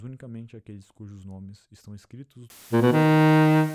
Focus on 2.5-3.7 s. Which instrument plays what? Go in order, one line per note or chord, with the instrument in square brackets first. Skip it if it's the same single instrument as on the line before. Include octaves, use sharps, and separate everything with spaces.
[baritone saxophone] A#2
B2
D#3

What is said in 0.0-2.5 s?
unicamente aqueles cujos nomes estão escritos